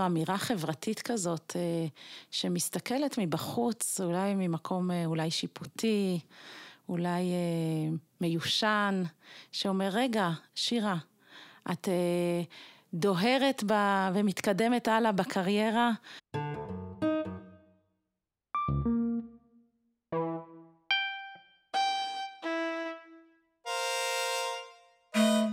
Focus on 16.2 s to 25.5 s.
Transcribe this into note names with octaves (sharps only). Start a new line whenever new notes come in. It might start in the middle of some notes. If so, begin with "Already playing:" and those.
D3
D2
F#2
D#4
F#2
D6
C#2
A#3
E3
G5
G5
E4
A#4 C5 F5
A3 B4 D#5